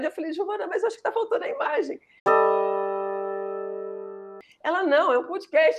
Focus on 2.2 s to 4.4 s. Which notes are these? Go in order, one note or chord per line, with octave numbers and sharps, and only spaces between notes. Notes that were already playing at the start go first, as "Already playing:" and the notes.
G3 A4 D#5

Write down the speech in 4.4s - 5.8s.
Ela, não, é um podcast.